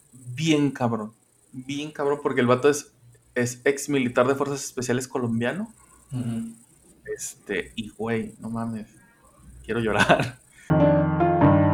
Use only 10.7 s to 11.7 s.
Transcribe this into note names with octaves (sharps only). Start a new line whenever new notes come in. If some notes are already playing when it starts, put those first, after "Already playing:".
Already playing: F2 D#3
D4
F4
G2 D#3 D4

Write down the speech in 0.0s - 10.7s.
bien cabrón. Bien cabrón, porque el vato es, es ex militar de fuerzas especiales colombiano. Este, y güey, no mames, quiero llorar.